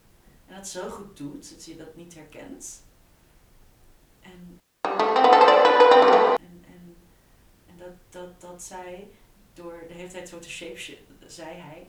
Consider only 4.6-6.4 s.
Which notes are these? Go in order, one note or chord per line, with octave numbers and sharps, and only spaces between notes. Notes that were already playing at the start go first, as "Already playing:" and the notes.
G3
A3
C4
B3
A4
C5
D5
B4
B4
C4
G3
B3
A3